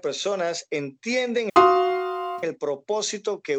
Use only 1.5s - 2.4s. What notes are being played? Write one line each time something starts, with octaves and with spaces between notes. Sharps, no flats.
F#4 F5 C6 D#6